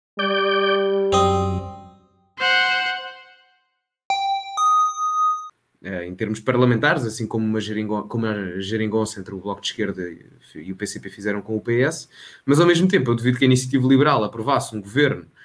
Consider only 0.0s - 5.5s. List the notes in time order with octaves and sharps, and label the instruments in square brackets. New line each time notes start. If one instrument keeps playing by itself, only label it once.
[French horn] G3 [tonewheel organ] D5 G6
[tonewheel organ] F#2 [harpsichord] C4 D#5
[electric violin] C5 F#5
[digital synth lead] G5
D#6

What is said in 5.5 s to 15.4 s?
em termos parlamentares, assim como uma, geringonça, como a geringonça entre o Bloco de Esquerda e o PCP fizeram com o PS, mas ao mesmo tempo eu duvido que a iniciativa liberal aprovasse um governo